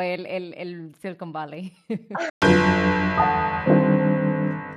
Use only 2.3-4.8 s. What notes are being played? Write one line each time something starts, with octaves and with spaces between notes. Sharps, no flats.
G1 F2 F#3 D4 F4 B4 G6
E2 F#5 A5 D#6
D#3 G3 C4 D4 C5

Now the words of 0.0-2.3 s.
el, el, el, Silicon Valley.